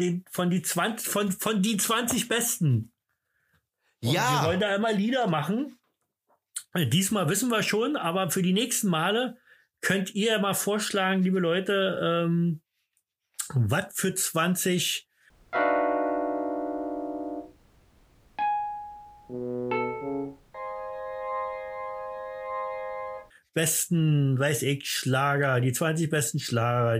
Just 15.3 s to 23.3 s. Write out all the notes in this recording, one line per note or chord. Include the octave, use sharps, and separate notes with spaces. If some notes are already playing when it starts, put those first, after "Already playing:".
D4 D#4 F#4 B4 E5 F5
G#5
B2
A4
C#3
C5 D#5 G#5 A#5 C6